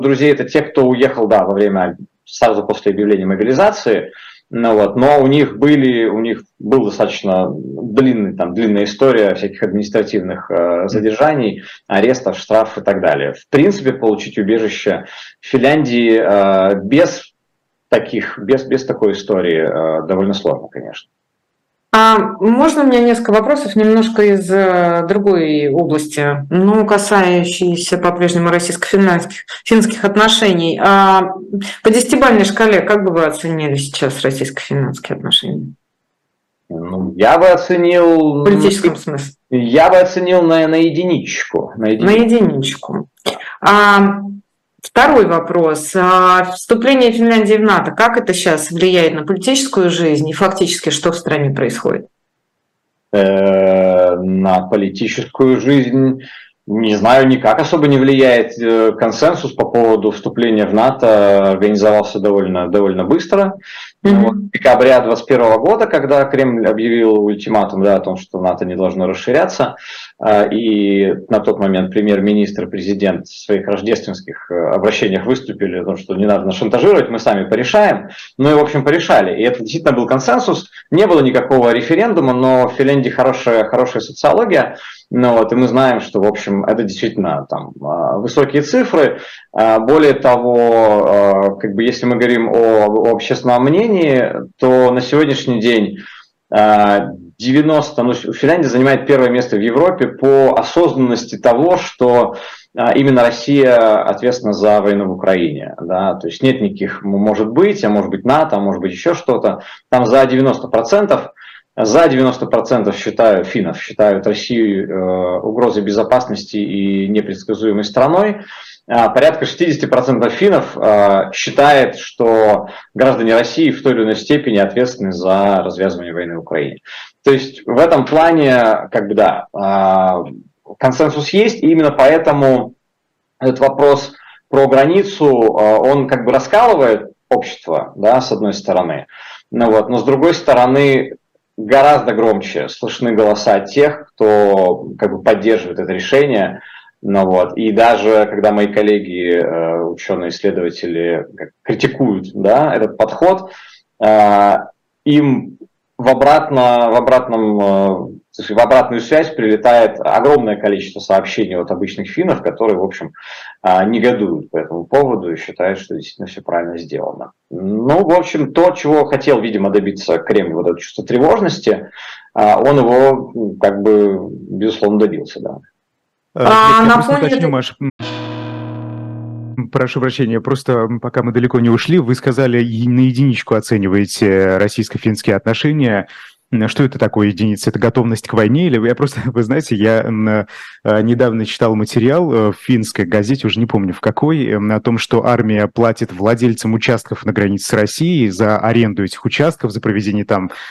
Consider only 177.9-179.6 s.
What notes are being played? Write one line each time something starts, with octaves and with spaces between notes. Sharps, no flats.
A#2 D#4 B4